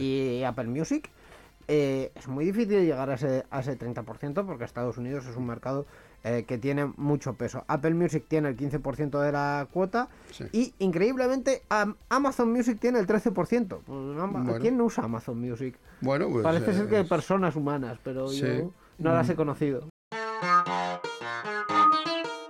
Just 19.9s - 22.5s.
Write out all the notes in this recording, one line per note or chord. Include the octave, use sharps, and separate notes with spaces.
A3
F3
F2
A#4
A#2
G#3
G2
D#4
E4
A#4